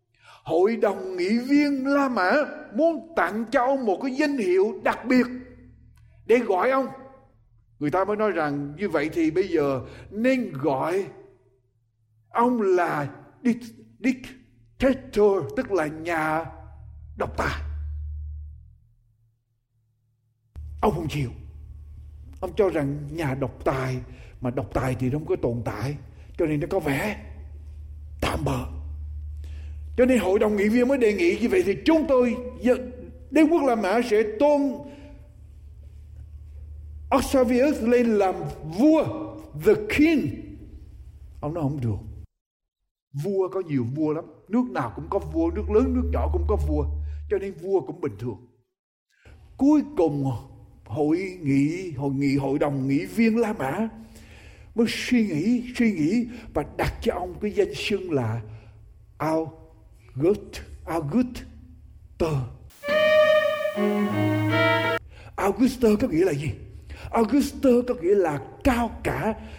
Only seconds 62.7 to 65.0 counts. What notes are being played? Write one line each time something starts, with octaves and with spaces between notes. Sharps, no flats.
D5 D#5
G#3 F#4
A2 D#4
E4 A#4